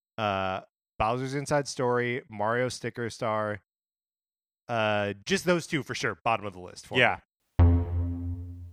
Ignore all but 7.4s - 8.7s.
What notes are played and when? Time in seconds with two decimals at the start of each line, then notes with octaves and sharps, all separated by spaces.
7.59 F2